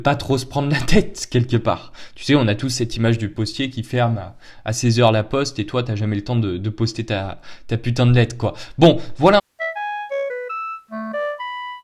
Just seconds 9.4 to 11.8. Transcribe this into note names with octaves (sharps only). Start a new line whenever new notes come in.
E5
G#5
C#5
B4
E6
A3
D5
B5